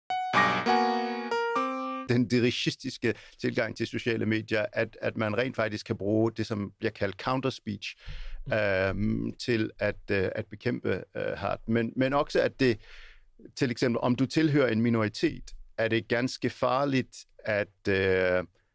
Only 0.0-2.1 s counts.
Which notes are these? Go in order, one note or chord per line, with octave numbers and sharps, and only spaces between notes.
F#5
B1 G2 G#5 D6 A#6
A#3 B3 F#4 F#5 G#5
A#4
C4 D6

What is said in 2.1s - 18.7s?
den dirigistiske tilgang til sociale medier, at, at man rent faktisk kan bruge det, som bliver kaldt counter-speech, øh, til at, øh, at bekæmpe øh, hat. Men, men også, at det til eksempel, om du tilhører en minoritet, er det ganske farligt at, øh,